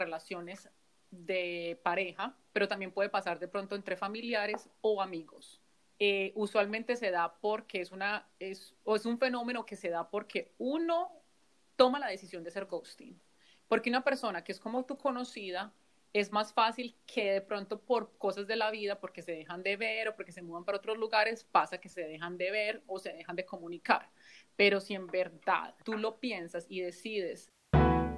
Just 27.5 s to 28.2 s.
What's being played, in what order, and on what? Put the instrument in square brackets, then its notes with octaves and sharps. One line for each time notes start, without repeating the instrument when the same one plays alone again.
[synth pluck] D2 D3 [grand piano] E3 B3 F#4 B4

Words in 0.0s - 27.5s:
relaciones de pareja, pero también puede pasar de pronto entre familiares o amigos. Eh, usualmente se da porque es una es o es un fenómeno que se da porque uno toma la decisión de ser ghosting. Porque una persona que es como tu conocida, es más fácil que de pronto por cosas de la vida, porque se dejan de ver o porque se mudan para otros lugares, pasa que se dejan de ver o se dejan de comunicar. Pero si en verdad tú lo piensas y decides